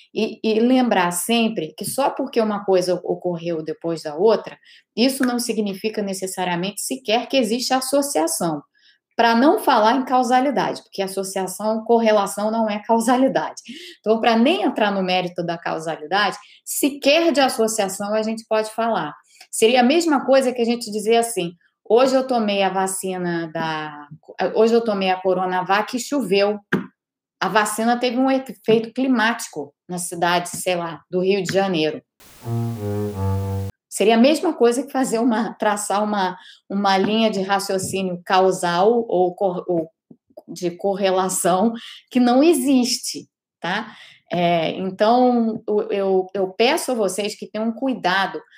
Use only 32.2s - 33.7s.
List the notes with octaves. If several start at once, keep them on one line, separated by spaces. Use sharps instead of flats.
A#2
G#2
G2